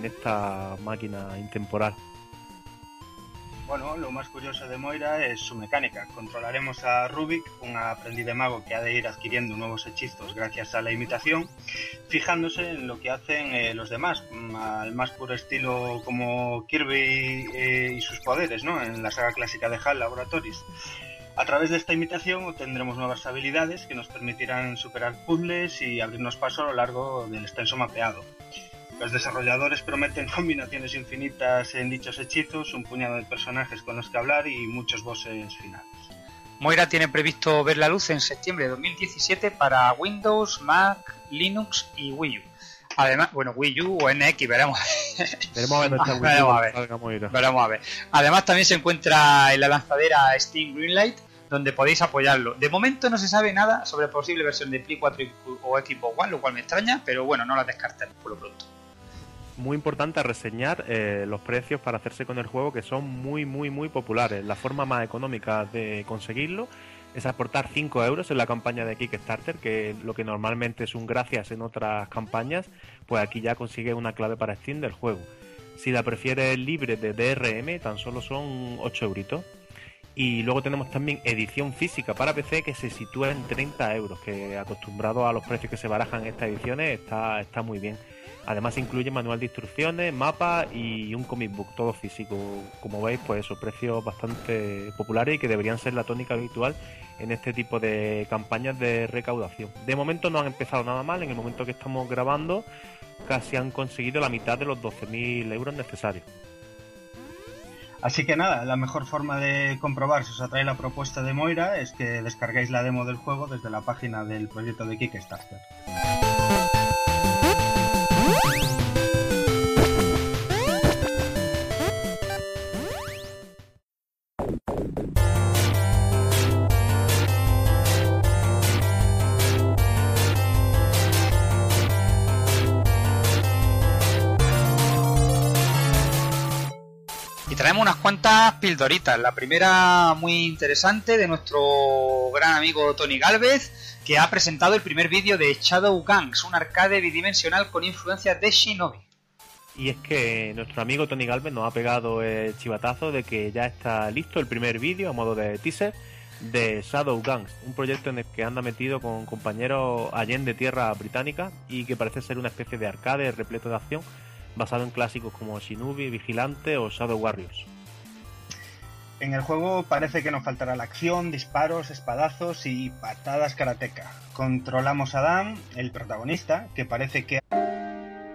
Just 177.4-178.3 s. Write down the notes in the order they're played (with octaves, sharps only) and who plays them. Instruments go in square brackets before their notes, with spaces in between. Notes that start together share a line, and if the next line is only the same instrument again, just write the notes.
[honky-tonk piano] G#3 D#4 G4 [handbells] F5